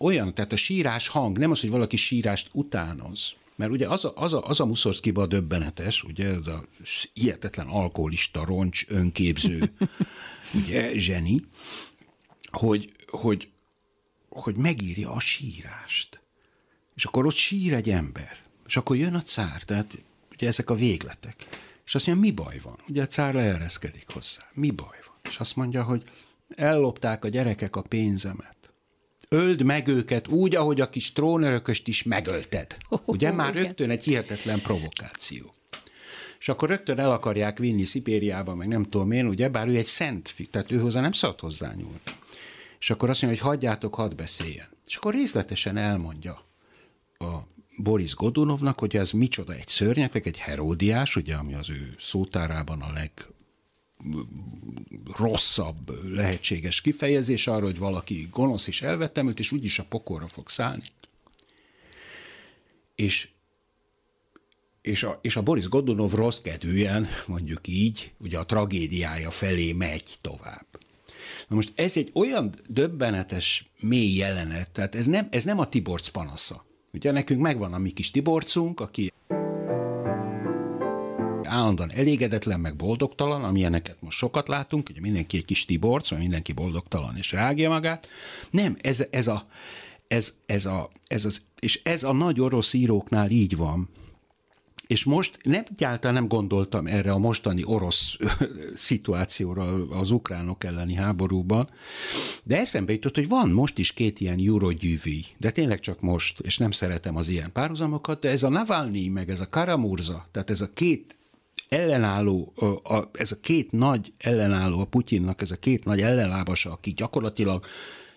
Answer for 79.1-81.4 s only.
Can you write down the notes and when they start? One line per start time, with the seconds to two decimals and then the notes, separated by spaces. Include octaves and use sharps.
79.30 E3 G3 D4 A4
79.68 B2 B3 D4 F4
80.05 A2 G3 D4
80.42 D3 F3 B3 E4
80.81 A3 D4 G4 C5
81.18 A2 F3 A3 C4